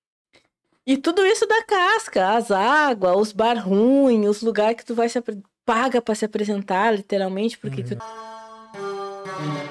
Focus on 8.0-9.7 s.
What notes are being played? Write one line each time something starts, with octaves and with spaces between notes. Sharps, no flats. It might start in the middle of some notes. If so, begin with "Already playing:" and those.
Already playing: A3
G3
F#3
D3
C#3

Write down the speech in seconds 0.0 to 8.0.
E tudo isso da casca, as águas, os bar ruins, os lugares que tu vai se paga para se apresentar, literalmente, porque tu Uhum.